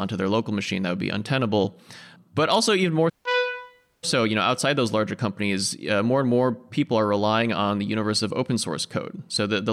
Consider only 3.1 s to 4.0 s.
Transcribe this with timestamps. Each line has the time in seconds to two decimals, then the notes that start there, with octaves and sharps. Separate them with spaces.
3.27 B4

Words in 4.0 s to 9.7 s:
so, you know, outside those larger companies, uh, more and more people are relying on the universe of open source code. So the, the